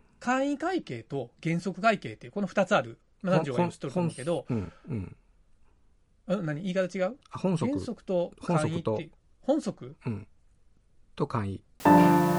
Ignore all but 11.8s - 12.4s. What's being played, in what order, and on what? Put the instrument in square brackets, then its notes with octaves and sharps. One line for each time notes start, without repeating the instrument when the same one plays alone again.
[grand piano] G2 D3 F3 A5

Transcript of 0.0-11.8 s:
簡易会計と原則会計っていう、この二つある。まあ、男女が知っとると思うけど、うん。うん。うん、何？言い方違う？あ本則原則と簡易っていう。本則？うん。と簡易。